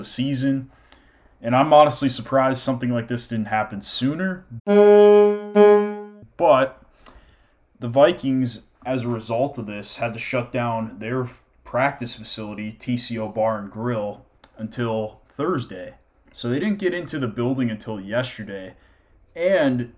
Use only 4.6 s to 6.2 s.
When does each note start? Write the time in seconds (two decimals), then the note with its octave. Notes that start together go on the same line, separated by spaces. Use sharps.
4.68 G#3
5.55 G#3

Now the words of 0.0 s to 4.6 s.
season. And I'm honestly surprised something like this didn't happen sooner.